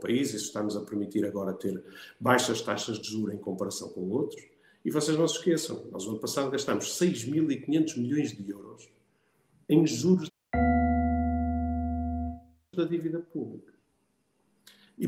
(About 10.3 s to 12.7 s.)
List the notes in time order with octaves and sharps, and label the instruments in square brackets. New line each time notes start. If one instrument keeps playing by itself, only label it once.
[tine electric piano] D#2 B3 F5 B6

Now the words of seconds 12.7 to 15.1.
da dívida pública. E,